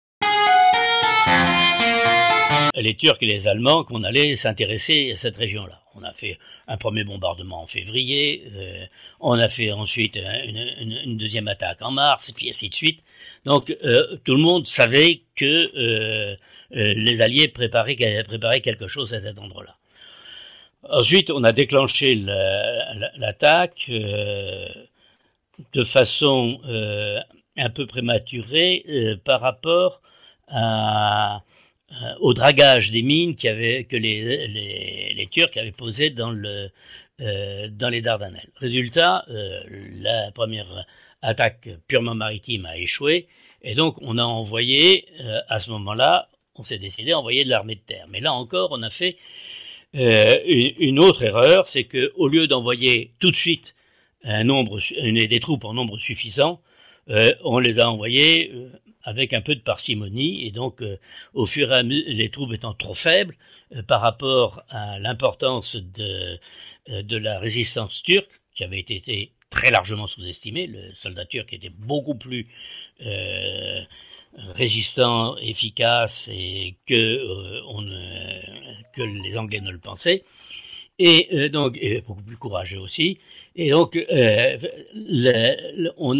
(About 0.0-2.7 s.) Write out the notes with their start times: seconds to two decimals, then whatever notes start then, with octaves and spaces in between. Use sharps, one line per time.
0.22 G#4
0.47 F#5
0.74 A#4
1.03 A4
1.27 F2
1.47 F4
1.80 A#3
2.05 F4
2.30 A4
2.50 D3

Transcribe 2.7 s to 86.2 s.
les Turcs et les Allemands qu'on allait s'intéresser à cette région-là. On a fait un premier bombardement en février, euh, on a fait ensuite une, deuxième attaque en mars, et puis ainsi de suite. Donc euh, tout le monde savait que euh, les Alliés préparaient, préparaient quelque chose à cet endroit-là. Ensuite, on a déclenché l'attaque euh, de façon euh, un peu prématurée par rapport à, au dragage des mines que les, Turcs avaient posé dans, le, dans les Dardanelles. Résultat, la première attaque purement maritime a échoué et donc on a envoyé à ce moment-là on s'est décidé à envoyer de l'armée de terre. Mais là encore, on a fait euh, une autre erreur, c'est que au lieu d'envoyer tout de suite un nombre, des troupes en nombre suffisant, euh, on les a envoyées euh, avec un peu de parcimonie, et donc au fur et à mesure, les troupes étant trop faibles par rapport à l'importance de, de la résistance turque, qui avait été très largement sous-estimée, le soldat turc était beaucoup plus résistant, efficace et que euh, les Anglais ne le pensaient. Et euh, donc beaucoup plus courageux aussi. Et donc euh, on